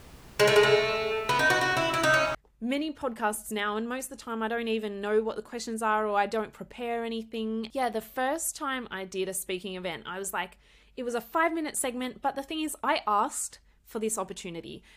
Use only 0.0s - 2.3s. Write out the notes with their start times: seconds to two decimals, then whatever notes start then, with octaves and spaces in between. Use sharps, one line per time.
0.40 G#3
0.48 A3
0.56 G#3
0.63 A3
1.29 B3
1.39 D#4
1.50 F#4
1.61 F#4
1.77 E4
1.94 E4
2.03 D#4
2.14 C#4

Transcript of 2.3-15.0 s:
many podcasts now, and most of the time I don't even know what the questions are or I don't prepare anything. Yeah, the first time I did a speaking event, I was like, it was a five minute segment, but the thing is, I asked for this opportunity.